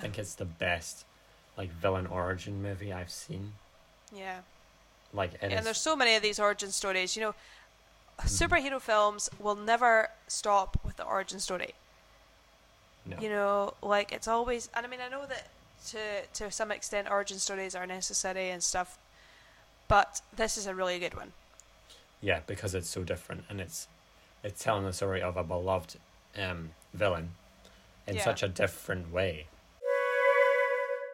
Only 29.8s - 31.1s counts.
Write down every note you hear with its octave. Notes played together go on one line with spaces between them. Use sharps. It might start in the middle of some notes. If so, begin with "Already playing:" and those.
B4 C#5